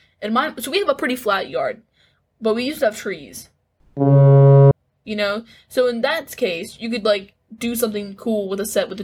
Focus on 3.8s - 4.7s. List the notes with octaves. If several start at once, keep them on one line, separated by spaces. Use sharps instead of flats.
C#3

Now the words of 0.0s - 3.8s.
in my, so we have a pretty flat yard, but we used to have trees,